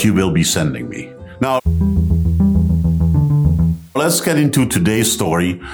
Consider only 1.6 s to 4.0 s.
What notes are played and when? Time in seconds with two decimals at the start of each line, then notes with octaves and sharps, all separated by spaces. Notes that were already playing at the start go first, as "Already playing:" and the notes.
1.66 E2
1.81 G3
1.96 E2
2.10 E2
2.25 E2
2.40 G3
2.55 E2
2.69 E2
2.84 E2
3.00 E2
3.14 D3
3.30 D3
3.45 E2
3.59 E2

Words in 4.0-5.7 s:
let's get into today's story,